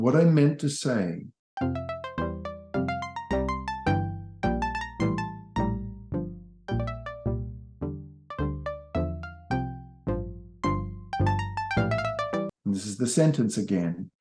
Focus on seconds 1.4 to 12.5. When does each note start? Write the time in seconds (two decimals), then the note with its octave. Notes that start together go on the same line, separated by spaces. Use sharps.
1.57 G5
1.61 F2 C3 F3 F5
1.75 E5
1.89 E5
2.04 C5
2.18 E2 E3 G3 C5
2.45 D5
2.74 F2 C3 G3 F5
2.88 F5
3.02 C6
3.16 A#5
3.31 C2 C3 G3 A#5
3.49 C6
3.68 A5
3.86 G1 G2 E3 G5
4.43 A#1 A#2 G3 G5
4.62 A5
4.75 A5
4.81 A#5
5.00 A#1 A2 E3 G3 C6
5.18 A5
5.56 A#1 A2 G3 A#5
6.12 G1 G2 F3
6.68 A#1 A#2 G3 G5
6.80 D5
6.87 E5
7.06 D5
7.26 C2 A#2 G3
7.81 E2 D3 G3
8.30 D5
8.39 D2 D3 G3 C5
8.66 D5
8.95 E2 D3 F3 E5
9.23 F5
9.50 C2 C3 F3 G5
10.07 A1 G2 F3
10.64 G1 G2 F3 C6
11.13 G5
11.20 G1 G2 F3
11.27 A5
11.39 A#5
11.57 A5
11.71 G5
11.77 A#1 A2 E3 G3 F5
11.91 E5
11.98 F5
12.05 E5
12.19 D5
12.33 E3 G3 D5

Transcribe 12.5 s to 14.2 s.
and this is the sentence again,